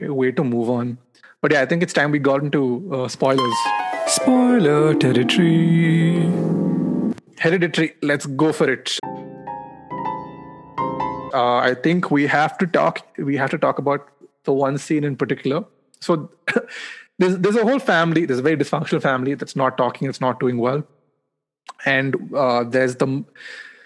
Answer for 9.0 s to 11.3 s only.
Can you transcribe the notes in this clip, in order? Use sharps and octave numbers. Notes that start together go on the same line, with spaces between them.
C#3 E3 G3 C4 G5 A5
G#5 A#5
C#3 E3 G3 C4 B5
A#5
A5 B5
C#3 E3 G3 C4 A#5 C6
A5 B5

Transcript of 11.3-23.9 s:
Uh, i think we have to talk we have to talk about the one scene in particular. So there's there's a whole family there's a very dysfunctional family that's not talking it's not doing well. And uh, there's the